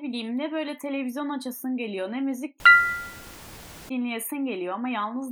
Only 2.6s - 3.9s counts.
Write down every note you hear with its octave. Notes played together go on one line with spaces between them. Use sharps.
F6 B6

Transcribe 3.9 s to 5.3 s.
dinleyesin geliyor ama yalnız